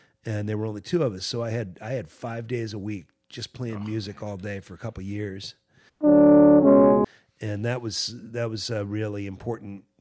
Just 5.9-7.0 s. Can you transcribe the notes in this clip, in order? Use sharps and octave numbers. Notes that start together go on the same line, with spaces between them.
D2 D3 F#3 D4
C#2 B2 G#3 C#4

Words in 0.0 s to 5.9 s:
and there were only two of us. So I had I had five days a week just playing music all day for a couple of years,